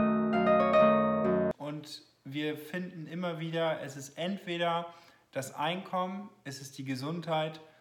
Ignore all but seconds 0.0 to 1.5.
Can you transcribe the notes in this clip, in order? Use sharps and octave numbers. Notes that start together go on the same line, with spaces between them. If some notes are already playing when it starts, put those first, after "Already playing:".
Already playing: F#2 D#3 A3 F#4 A4 D#5
F#2 F5
D#5
C#5
D#5
D#3 A3
F#2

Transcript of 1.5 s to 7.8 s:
Und wir finden immer wieder, es ist entweder das Einkommen, es ist die Gesundheit